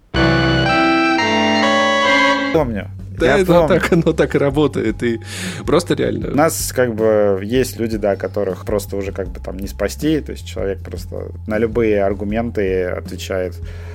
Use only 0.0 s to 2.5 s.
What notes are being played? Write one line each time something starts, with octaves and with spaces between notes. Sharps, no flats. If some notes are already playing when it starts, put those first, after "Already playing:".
C2 E3 F#3 D5 F#6
C4 E4 G5 E6
G2 G3 A3 A#5 C7
C#5 B5
C#4 C5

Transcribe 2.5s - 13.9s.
помню. Да, я помню. Так, оно так и работает. И просто реально. У нас как бы есть люди, да, которых просто уже как бы там не спасти. То есть человек просто на любые аргументы отвечает